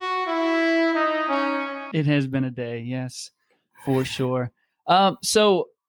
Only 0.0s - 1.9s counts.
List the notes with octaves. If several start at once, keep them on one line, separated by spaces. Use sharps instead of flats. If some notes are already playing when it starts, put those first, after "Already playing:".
Already playing: F#4
E4
D#4
C#4